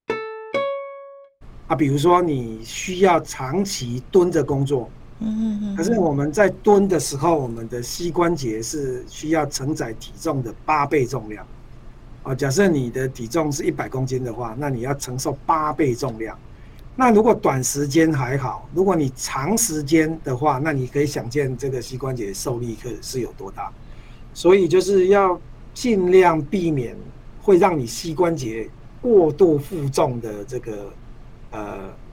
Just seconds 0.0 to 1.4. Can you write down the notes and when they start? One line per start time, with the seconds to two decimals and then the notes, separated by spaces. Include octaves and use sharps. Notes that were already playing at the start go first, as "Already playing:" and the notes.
0.10 A4
0.54 C#5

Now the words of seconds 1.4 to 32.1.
啊，比如说你需要长期蹲着工作，嗯嗯，可是我们在蹲的时候，我们的膝关节是需要承载体重的八倍重量。啊，假设你的体重是一百公斤的话，那你要承受八倍重量。那如果短时间还好，如果你长时间的话，那你可以想见这个膝关节受力可是有多大。所以就是要尽量避免会让你膝关节过度负重的这个。呃，